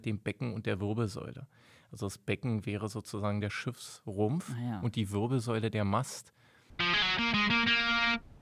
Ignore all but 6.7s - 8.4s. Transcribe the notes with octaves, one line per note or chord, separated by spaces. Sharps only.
F3
G#3
F#3
A#3
G#3
A#3
A#3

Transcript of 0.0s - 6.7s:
dem Becken und der Wirbelsäule. Also das Becken wäre sozusagen der Schiffsrumpf ah, ja. und die Wirbelsäule der Mast.